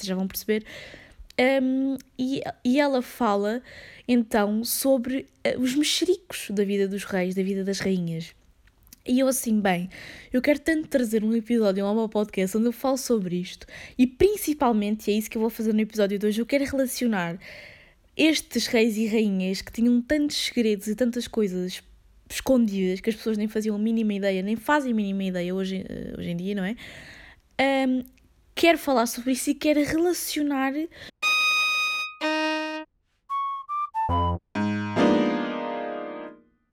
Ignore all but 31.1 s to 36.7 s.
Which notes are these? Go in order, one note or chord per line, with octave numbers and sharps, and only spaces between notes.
D#6
D#4
C#6
D6
A5
F2 B5
G#2
F3 G#3 A#3 B3 D4 D#4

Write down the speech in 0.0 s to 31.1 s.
já vão perceber. Um, e, e ela fala então sobre uh, os mexericos da vida dos reis, da vida das rainhas. E eu assim, bem, eu quero tanto trazer um episódio ao meu podcast onde eu falo sobre isto e principalmente, e é isso que eu vou fazer no episódio de hoje, eu quero relacionar estes reis e rainhas que tinham tantos segredos e tantas coisas escondidas que as pessoas nem faziam a mínima ideia, nem fazem a mínima ideia hoje, eh, hoje em dia, não é? Um, quero falar sobre isso e quero relacionar